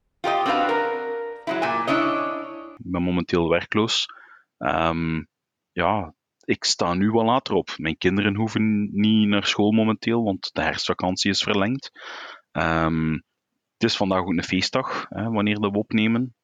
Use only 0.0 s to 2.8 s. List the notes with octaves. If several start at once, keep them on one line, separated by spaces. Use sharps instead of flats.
F4 G4 A#4 D#5
C4 D4 F#4 B4 F5
A#4
F#3 G#3 E4
A#2 G#5
D4 E4 C#5 D#5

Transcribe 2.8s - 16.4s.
Ik ben momenteel werkloos. Um, ja, ik sta nu wel later op. Mijn kinderen hoeven niet naar school momenteel, want de herfstvakantie is verlengd. Um, het is vandaag ook een feestdag, hè, wanneer we opnemen.